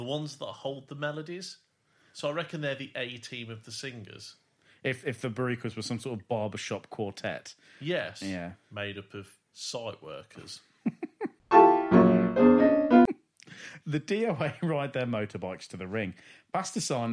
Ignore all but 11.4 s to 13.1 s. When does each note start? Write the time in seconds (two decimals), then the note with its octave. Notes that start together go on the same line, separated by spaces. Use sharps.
11.51 E4 F4 G4 A4 A5 C#6
11.91 A#1 F#2 C#5 C#6
12.36 E2 D4 G#4 C5
12.58 C#4 D4 D#5
12.90 B3 F4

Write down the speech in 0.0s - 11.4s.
ones that hold the melodies. So I reckon they're the A team of the singers. If if the Boricuas were some sort of barbershop quartet. Yes, Yeah. made up of site workers.